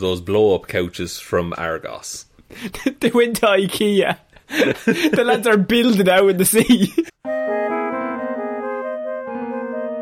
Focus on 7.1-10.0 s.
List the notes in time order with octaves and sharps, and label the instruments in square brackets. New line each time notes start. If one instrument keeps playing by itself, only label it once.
[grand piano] C4 [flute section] D#5
[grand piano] A#3 [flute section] G#4
[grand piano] B3 [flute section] E4
[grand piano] C4 [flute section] C5
[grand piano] B3
A#3
[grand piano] B3 [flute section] D#5
[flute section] G#4
C5
D#5
C5
[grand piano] A#3 [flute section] G#5
[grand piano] B3
A#3
[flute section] C5
D#5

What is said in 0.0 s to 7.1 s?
those blow up couches from Argos? they went to IKEA. the lads are building out in the sea.